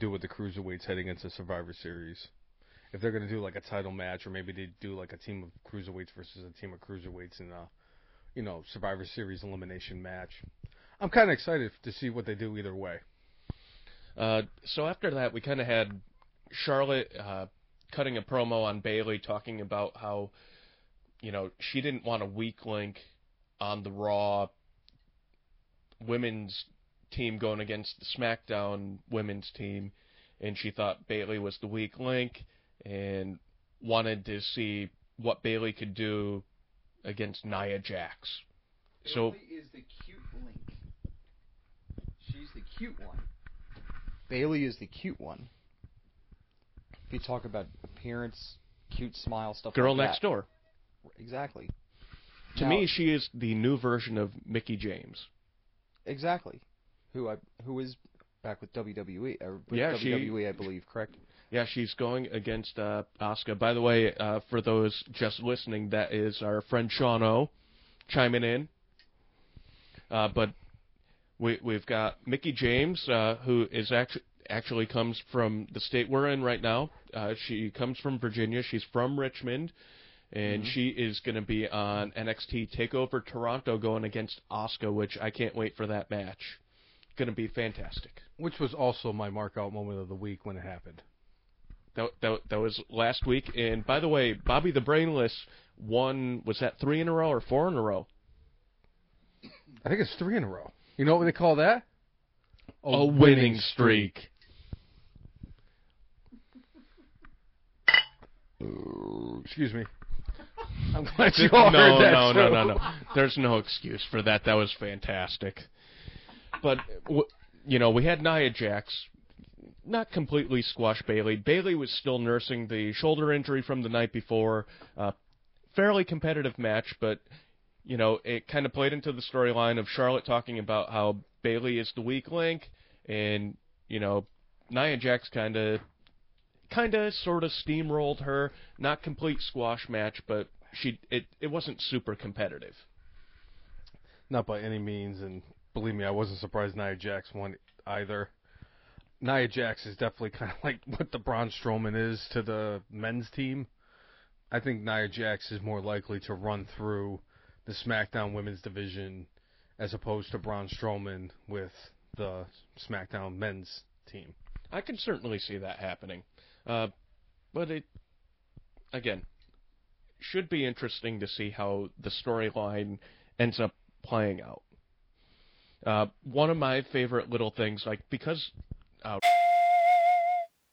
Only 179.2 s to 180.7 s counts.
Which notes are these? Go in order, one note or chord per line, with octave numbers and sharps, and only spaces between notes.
F5